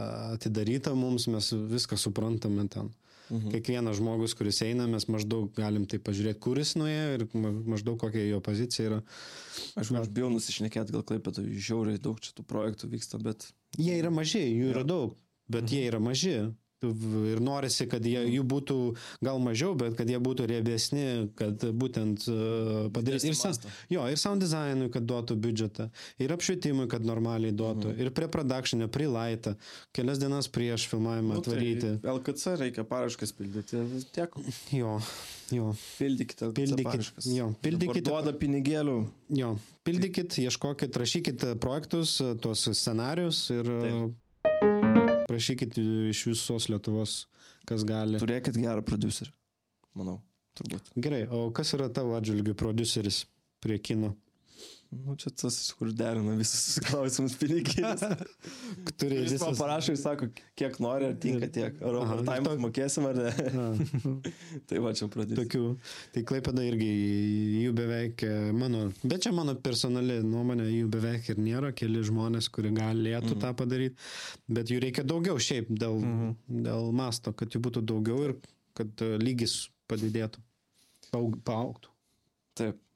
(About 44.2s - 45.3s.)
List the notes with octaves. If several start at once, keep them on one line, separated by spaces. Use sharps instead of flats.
D#5
G#3
A2
A#3
D5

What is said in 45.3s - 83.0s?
prašykit iš visos Lietuvos, kas gali. Turėkit gerą producerį. Manau, turbūt. Gerai, o kas yra tavo atžvilgių produceris prie kino? Nu, čia tas, kur derina visus klausimus piniginės. Turi Jis visas... parašo ir sako, kiek nori, ar tinka tiek. Ar overtime to- mokėsim ar ne. Tai va, čia pradėsiu. Tokių. Tai klaipėda irgi jų beveik e, mano, bet čia mano personali nuomonė, jų beveik ir nėra, keli žmonės, kurie galėtų mm. tą padaryti, bet jų reikia daugiau šiaip dėl, mm. dėl masto, kad jų būtų daugiau ir kad e, lygis padidėtų, paaugtų. Taip,